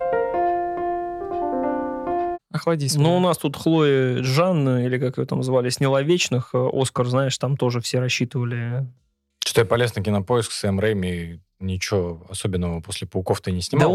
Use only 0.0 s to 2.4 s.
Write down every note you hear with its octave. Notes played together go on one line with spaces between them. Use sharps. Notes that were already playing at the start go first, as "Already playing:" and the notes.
Already playing: C5 F5
A#4
F4
F4
G4
F4
D4
C4
D4
F4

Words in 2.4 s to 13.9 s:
Охлади. свой. Ну, у нас тут Хлоя Жанна, или как ее там звали, сняла «Вечных». э, Оскар, знаешь, там тоже все рассчитывали. Что я полез на кинопоиск, Сэм Рэйми ничего особенного после «Пауков»-то не Да снимал.